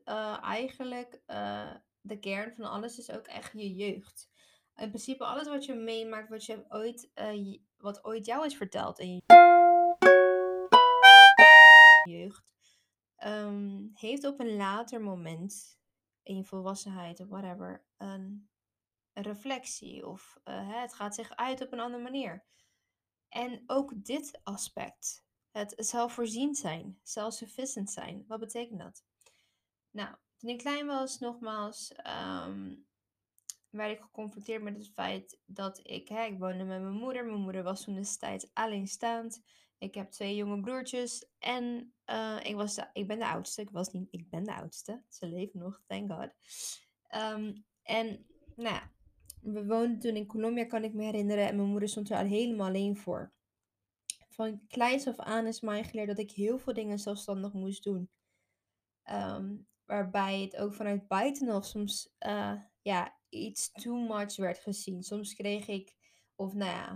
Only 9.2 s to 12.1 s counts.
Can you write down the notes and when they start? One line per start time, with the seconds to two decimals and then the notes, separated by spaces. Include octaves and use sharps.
9.30 F4 F5
10.02 F#4 C#5
10.72 B4 E5 B5
11.04 G5
11.39 D#5 G5 A#5